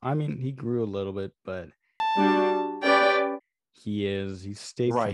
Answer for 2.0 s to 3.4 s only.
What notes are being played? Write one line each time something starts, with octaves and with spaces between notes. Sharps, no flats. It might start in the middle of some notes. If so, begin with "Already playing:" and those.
Already playing: A5
G3 D4 F#4
C#4 G4 B4 D5 G5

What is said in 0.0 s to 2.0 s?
I mean, he grew a little bit, but